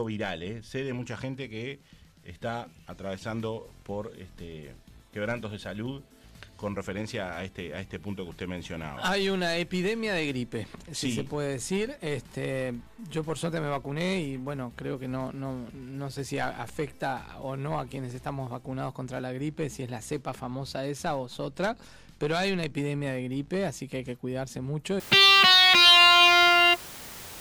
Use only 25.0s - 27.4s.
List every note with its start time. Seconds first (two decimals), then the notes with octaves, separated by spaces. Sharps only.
25.13 G4
25.44 F#4
25.75 F4